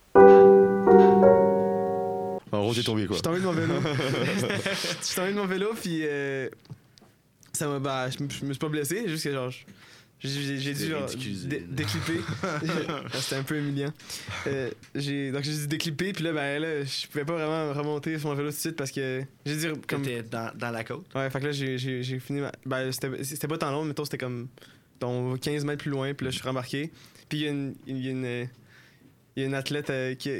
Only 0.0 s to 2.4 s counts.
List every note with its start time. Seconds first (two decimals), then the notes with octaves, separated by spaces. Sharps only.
0.15 G3 G4 B4
0.39 G3
0.63 G3
0.87 G3 F#4 A#4
1.10 G3
1.23 A#4 C#5
1.34 G3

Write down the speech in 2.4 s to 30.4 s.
En gros, t'es tombé quoi Je suis tombé de mon vélo. Je suis tombé de mon vélo, puis. euh, ça m'a. Bah, je me je me suis pas blessé, juste que genre. J'ai dû genre, dé- déclipper. C'était un peu humiliant. Euh, j'ai- donc j'ai dû déclipper, puis là, ben là, je pouvais pas vraiment remonter sur mon vélo tout de suite parce que. J'ai dû. Comme, T'étais dans, dans la côte. Ouais, fait que là, j'ai- fini ma. Ben, c'était c'était pas tant long, mais c'était comme. donc 15 mètres plus loin, puis là, je suis rembarqué. Puis il y a une. Il y a une, il y a une athlète euh, qui.